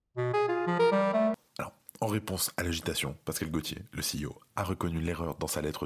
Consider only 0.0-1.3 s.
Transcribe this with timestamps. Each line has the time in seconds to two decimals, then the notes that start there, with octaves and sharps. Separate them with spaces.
0.17 B2
0.33 G#4
0.48 F4
0.67 F3
0.79 A#4
0.92 G3
1.13 A3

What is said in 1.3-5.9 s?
Alors, en réponse à l'agitation, Pascal Gauthier, le CEO, a reconnu l'erreur dans sa lettre